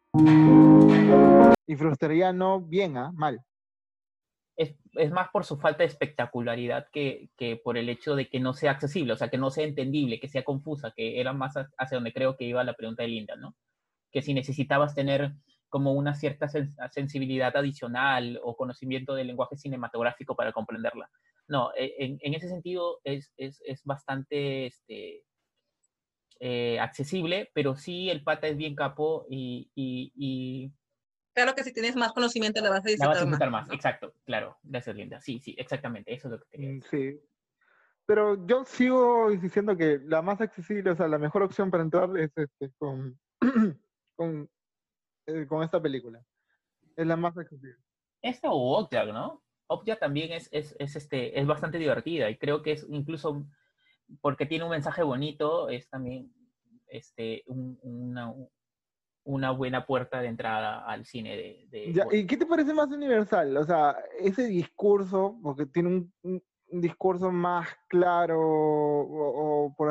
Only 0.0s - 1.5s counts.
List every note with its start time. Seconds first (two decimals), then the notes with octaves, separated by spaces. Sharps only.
0.14 D#3
0.46 G#3 C4 D#4
0.76 G#3
1.09 C#4 F4 G#4
1.40 A#3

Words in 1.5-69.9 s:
Y frustraría no bien, ¿eh? mal es, es, más por su falta de espectacularidad que, que, por el hecho de que no sea accesible, o sea, que no sea entendible, que sea confusa, que era más hacia donde creo que iba la pregunta de Linda, ¿no? Que si necesitabas tener como una cierta sensibilidad adicional o conocimiento del lenguaje cinematográfico para comprenderla. No, e, en, ese sentido es, es, es bastante este, eh, accesible, pero sí el pata es bien capo y claro que si tienes más conocimiento la vas a disfrutar, la vas a disfrutar más. más. Exacto, claro, gracias Linda. Sí, sí, exactamente, eso es lo que quería decir. Sí. Pero yo sigo diciendo que la más accesible, o sea, la mejor opción para entrar es este, con, con, eh, con esta película. Es la más accesible. Esta o Okja, ¿no? Okja también es, es, es, este, es bastante divertida y creo que es incluso porque tiene un mensaje bonito, es también este, un, una, una buena puerta de entrada al cine de... de ya, ¿Y qué te parece más universal? O sea, ese discurso, porque tiene un, un, un discurso más claro o, o, por